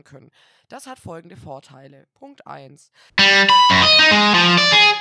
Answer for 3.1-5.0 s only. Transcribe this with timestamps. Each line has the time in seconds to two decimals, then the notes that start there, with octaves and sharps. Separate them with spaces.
3.19 G3
3.50 B5
3.70 F#2
3.83 D#5
3.99 D#4
4.11 G#3
4.34 F3
4.58 D5
4.72 G#4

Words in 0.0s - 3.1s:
können. Das hat folgende Vorteile. Punkt 1.